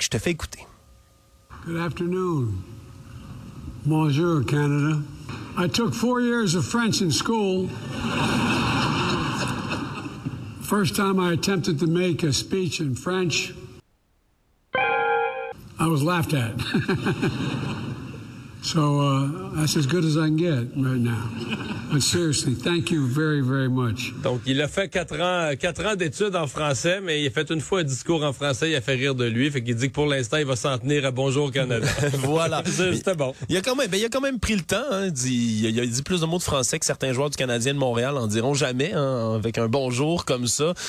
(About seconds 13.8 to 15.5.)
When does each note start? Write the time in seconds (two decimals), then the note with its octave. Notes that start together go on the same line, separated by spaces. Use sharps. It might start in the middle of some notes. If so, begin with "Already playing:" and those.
14.75 C5
14.78 G5
14.81 G#5
14.84 A#4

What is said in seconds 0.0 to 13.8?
Je te fais écouter. Good afternoon. Bonjour, Canada. I took four years of French in school. First time I attempted to make a speech in French,